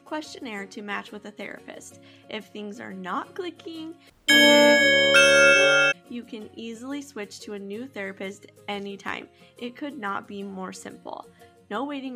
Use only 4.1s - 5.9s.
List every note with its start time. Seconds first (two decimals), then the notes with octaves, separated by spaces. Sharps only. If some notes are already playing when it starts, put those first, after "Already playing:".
4.29 E3 A#3 D4 G#6 C#7 G7
4.79 D2 C#5
5.14 F6 G6 E7
5.54 D3 G4 C#5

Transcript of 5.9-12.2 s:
you can easily switch to a new therapist anytime. It could not be more simple. No waiting